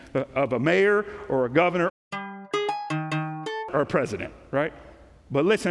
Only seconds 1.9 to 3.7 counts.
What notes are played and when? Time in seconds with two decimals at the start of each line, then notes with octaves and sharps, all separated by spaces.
2.12 G3
2.53 G#4
2.68 G#5
2.90 D#3
3.11 D#3
3.46 A4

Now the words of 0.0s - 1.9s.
uh, of a mayor or a governor